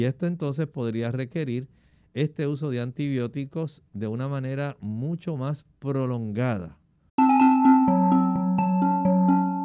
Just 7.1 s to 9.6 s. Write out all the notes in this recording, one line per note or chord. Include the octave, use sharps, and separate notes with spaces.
C4 A5
G#5
C4 A5
C4
F#3
C4
F#3
F#3 A5
C#4
F#3
C#4